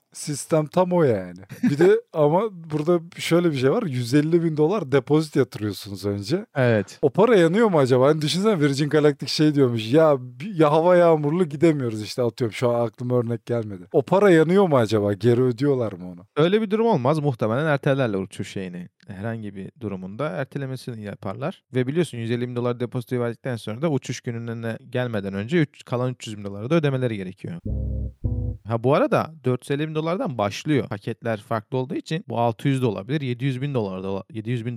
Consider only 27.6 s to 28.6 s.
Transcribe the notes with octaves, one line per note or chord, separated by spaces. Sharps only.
C2 G#2
B1 F#2 A2 B3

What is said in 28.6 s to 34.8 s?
Ha bu arada 450 bin dolardan başlıyor. Paketler farklı olduğu için bu 600 de olabilir, 700 bin dolar da, ola- 700 bin